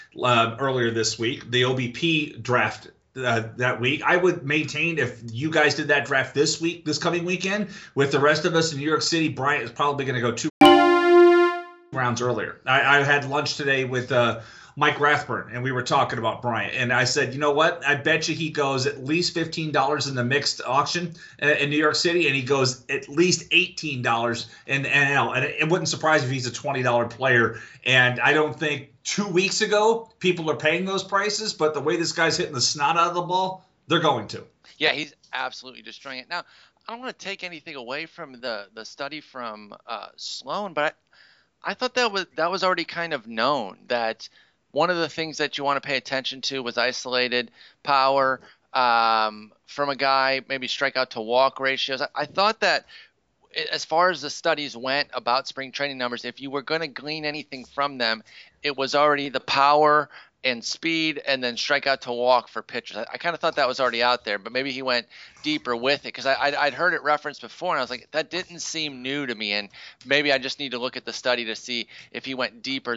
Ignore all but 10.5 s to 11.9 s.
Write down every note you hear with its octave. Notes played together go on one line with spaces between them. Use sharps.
D4 F4 G5 C6 F#7